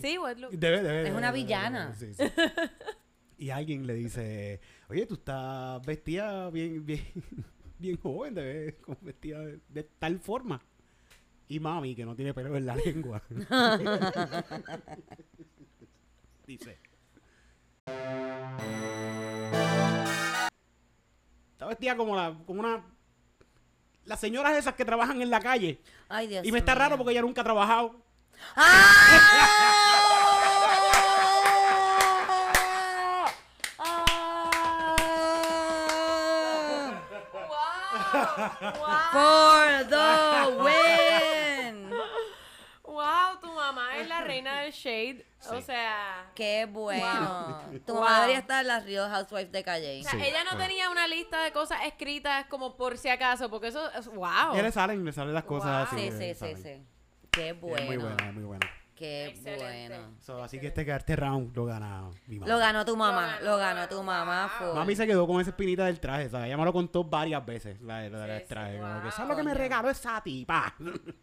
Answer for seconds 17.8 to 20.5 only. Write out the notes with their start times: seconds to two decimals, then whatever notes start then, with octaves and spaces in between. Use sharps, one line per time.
17.87 C3
18.58 A2 B6
19.52 E3 A3 E4 D5 G5 D6
20.05 D#6 F6 G6 A6 A#6 C#7
20.33 F#5 G#5 A#5 F#6 B6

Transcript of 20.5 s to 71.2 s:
está vestida como la, como una, las señoras esas que trabajan en la calle. Ay, Dios y me está raro porque ella nunca ha trabajado. For the win. Wow, tu mamá es la reina del shade. O sea, Qué bueno. Tu Wow. debería estar en las Real Housewives de Calle. o sea, Sí. ella no Ah. tenía una lista de cosas escritas como por si acaso, porque eso es wow. Ya le salen, le salen las cosas Wow. así. Sí, sí, sí, sí. Qué Es bueno. muy bueno, es muy bueno. Qué Excelente. bueno. So, así que este, este round lo gana mi mamá. Lo ganó tu mamá, ganó, lo ganó tu mamá. full. Mami se quedó con esa espinita del traje, ¿sabes? Ella me lo contó varias veces, la, la, la Sí, del traje. wow. que, ¿sabes lo que me regaló esa tipa?